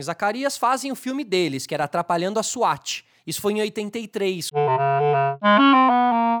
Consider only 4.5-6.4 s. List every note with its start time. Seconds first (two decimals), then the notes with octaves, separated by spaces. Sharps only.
4.54 D3
4.68 C3
4.77 C#3
5.00 D3
5.14 C#3
5.44 G#3
5.58 C#4
5.74 C4
5.89 B3
6.12 A#3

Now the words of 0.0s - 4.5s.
Zacarias, fazem o filme deles, que era Atrapalhando a SWAT. Isso foi em 83,